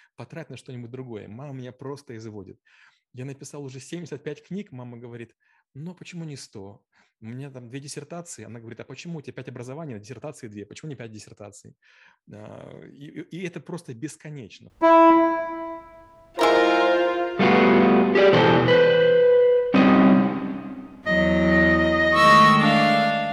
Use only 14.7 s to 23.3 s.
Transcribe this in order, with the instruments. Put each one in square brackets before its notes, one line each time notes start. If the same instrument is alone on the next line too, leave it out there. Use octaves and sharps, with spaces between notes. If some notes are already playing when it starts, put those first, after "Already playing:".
[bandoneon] E4
[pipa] G#3 E4 A#5 [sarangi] F4 [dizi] A#4 [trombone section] C5
[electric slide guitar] G3 A3 B3 F4 F#4
G4 G#4 C#5 D5
B2 E3 A4 C5
B4 C5
G3 C4 C#4 D#4 D#5
[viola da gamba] E2 [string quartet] F#3 [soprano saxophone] D#5
[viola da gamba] D#3 G#3 A3 [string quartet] C#6 E6
[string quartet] D4 F5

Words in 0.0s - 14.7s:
потрать на что-нибудь другое. Мама меня просто изводит. Я написал уже 75 книг, мама говорит, но почему не 100? У меня там две диссертации. Она говорит, а почему у тебя пять образований, а диссертации две? Почему не пять диссертаций? А, и, и это просто бесконечно.